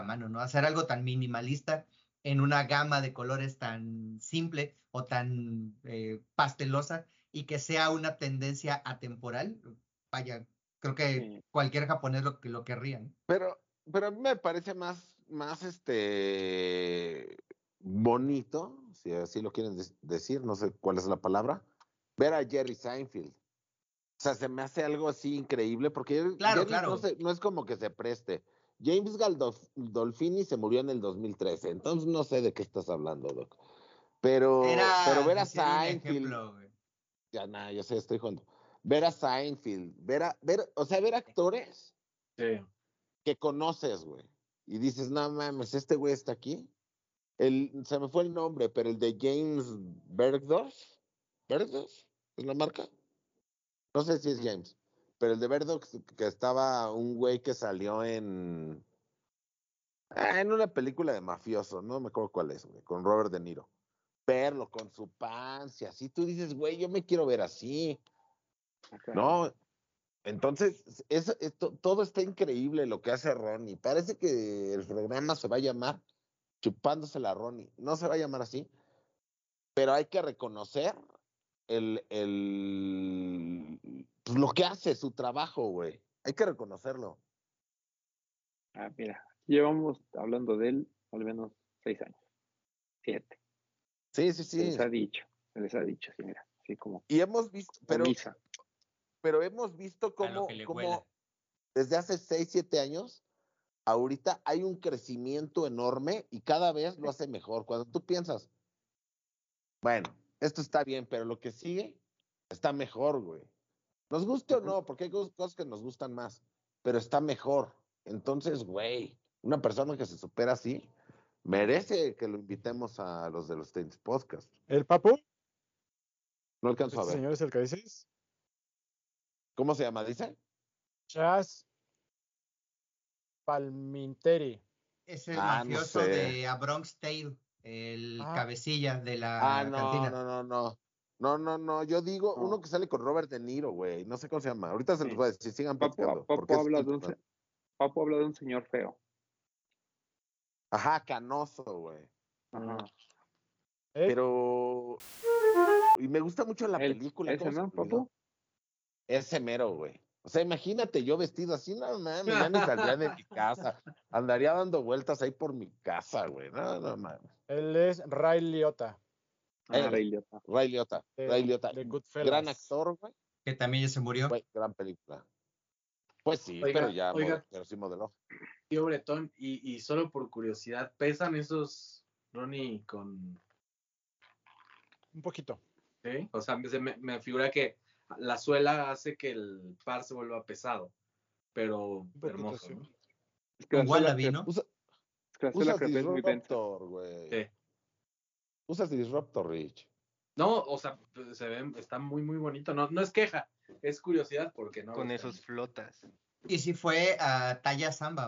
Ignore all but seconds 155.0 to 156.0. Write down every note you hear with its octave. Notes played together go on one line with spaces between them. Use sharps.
A#4
A4
F4
G#4
A5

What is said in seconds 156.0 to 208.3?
Y me gusta mucho la Él- película. ese, ¿cómo se ¿no? Papo? Ese mero, güey. O sea, imagínate yo vestido así, no mames, ya ni saldría de mi casa. Andaría dando vueltas ahí por mi casa, güey. No, no mames. Él es Ray Liotta, Ah, Él. Ray Liotta. Ray Liotta. de, Ray Liotta. de Goodfellas. Gran actor, güey. Que también ya se murió. Güey, Gran película. Pues sí, Oiga, pero ya oiga. pero sí modeló. Tío Bretón, y, y solo por curiosidad, ¿pesan esos Ronnie con... Un poquito. ¿sí? O sea, se me, me figura que la suela hace que el par se vuelva pesado, pero hermoso. ¿no? Es que la Con suela Wallaby, ¿no? Usa, densa. Disruptor, güey. Sí. Usas Disruptor, Rich. No, o sea, se ve, está muy, muy bonito. No, no es queja, es curiosidad porque no. Con esos flotas. Y si fue a talla samba,